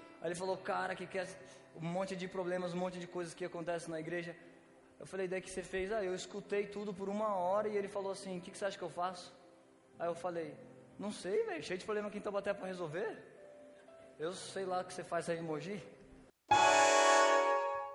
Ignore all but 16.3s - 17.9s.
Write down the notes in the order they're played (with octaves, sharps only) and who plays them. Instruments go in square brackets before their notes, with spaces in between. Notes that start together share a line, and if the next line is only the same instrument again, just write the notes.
[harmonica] D4 E4 F#4 [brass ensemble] G#4 A#4 C#5 [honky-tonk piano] G#5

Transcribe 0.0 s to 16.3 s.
Aí ele falou, cara, que quer um monte de problemas, um monte de coisas que acontecem na igreja. Eu falei, daí que você fez? Ah, eu escutei tudo por uma hora e ele falou assim, o que, que você acha que eu faço? Aí eu falei, não sei, velho, cheio de problema aqui em Taubaté para resolver. Eu sei lá o que você faz aí em Mogi.